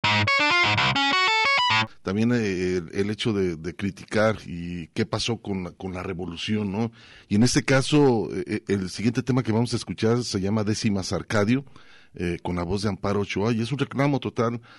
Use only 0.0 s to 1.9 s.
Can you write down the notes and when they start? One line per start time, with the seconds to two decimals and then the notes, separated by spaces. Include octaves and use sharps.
0.04 G#2
0.28 C#5
0.40 D4
0.51 F4
0.63 G#2
0.77 C2
0.96 C#4
1.13 F#4
1.27 A4
1.45 C#5
1.59 B5
1.70 A2